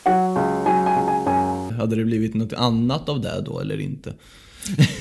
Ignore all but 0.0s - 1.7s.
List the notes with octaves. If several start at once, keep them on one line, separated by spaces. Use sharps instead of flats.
F#3 F#5
C#2
F#3 G#5
G#5
C#2
G#5
F#2 G#5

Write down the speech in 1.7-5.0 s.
Hade det blivit något annat av det då eller inte?